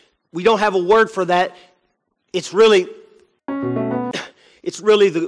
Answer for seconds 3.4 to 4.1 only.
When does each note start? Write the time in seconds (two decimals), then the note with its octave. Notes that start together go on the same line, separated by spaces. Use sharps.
3.48 C#4
3.62 B2
3.76 A3
3.91 B3